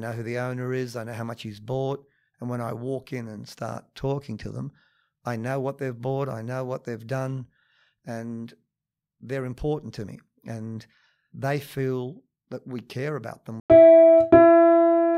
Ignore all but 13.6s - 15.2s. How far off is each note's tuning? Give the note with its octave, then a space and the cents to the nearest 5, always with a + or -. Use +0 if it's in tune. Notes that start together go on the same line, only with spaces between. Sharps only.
E4 -5
E4 +30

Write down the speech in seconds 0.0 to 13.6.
know who the owner is, I know how much he's bought, and when I walk in and start talking to them, I know what they've bought, I know what they've done, and they're important to me, and they feel that we care about them.